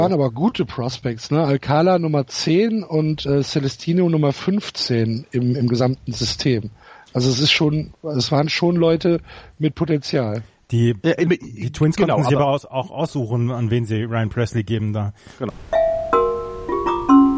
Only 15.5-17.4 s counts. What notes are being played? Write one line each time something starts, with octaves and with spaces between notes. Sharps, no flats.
E5 F5 G#5
F#4 A#4 G#5 C6 D#6 E6
F4 G4
F4 A#5 D6 D#6
C#4 C6 E6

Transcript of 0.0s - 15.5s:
Das waren aber gute Prospects, ne? Alcala Nummer 10 und äh, Celestino Nummer 15 im, im gesamten System. Also es ist schon, es waren schon Leute mit Potenzial. Die, die Twins genau, konnten sich aber, aus, auch aussuchen, an wen sie Ryan Presley geben. Da genau.